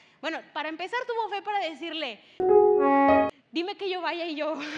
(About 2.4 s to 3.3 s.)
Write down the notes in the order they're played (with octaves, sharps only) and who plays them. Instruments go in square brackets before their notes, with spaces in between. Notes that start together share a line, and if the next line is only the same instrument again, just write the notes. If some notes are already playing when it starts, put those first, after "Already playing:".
Already playing: [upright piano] F#4
G#4
[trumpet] C#4
[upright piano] D#5